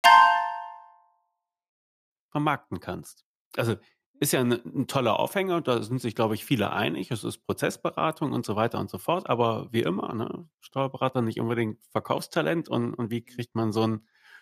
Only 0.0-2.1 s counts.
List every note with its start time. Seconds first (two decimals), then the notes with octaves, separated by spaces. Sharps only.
0.04 F5 A5 A#5 C6 G6 A6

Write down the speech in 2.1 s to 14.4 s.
vermarkten kannst. Also ist ja ein, ein, toller Aufhänger, da sind sich, glaube ich, viele einig. Es ist Prozessberatung und so weiter und so fort. Aber wie immer, ne, Steuerberater nicht unbedingt Verkaufstalent und, und wie kriegt man so, ein,